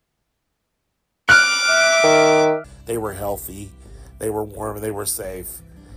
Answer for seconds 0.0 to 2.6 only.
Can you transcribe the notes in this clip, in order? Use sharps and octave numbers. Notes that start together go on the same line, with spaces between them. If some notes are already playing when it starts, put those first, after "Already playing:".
D6 F6 F#6
E5
D#3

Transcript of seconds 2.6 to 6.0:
They were healthy, they were warm, they were safe.